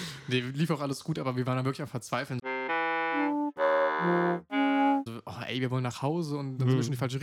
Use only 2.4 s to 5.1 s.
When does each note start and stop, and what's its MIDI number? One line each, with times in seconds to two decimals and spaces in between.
2.45 2.64 48
2.69 3.27 52
3.13 3.49 62
3.58 4.33 39
3.58 3.87 73
3.99 4.34 53
4.52 4.93 56
4.52 4.98 61